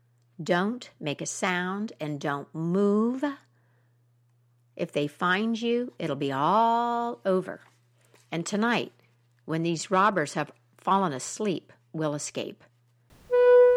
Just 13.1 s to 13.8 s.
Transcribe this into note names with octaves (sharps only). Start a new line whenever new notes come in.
B4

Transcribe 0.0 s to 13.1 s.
Don't make a sound and don't move. If they find you, it'll be all over. And tonight, when these robbers have fallen asleep, we'll escape.